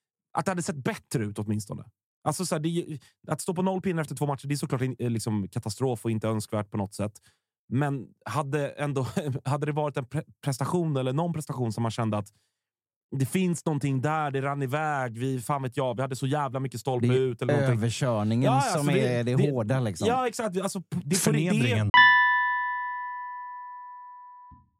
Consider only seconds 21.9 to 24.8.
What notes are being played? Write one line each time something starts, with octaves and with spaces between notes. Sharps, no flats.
B5 A6